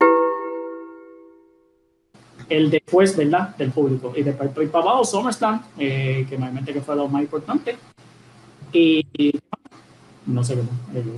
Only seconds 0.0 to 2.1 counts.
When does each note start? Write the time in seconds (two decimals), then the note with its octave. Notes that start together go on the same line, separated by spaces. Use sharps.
0.01 E4 G4 B4